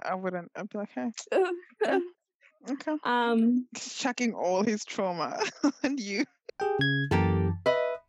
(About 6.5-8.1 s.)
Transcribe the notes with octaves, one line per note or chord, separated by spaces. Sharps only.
G4 G#4 G5
C#3 G#6
F#2 E3 A#3 G4 A4
B4 D#5 E5